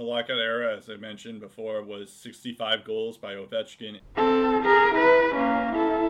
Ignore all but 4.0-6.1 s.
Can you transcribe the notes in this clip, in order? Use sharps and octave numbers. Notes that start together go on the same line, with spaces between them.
C4 A4
G#4 A#4
E4 B4
A#3 C#4
E4 A4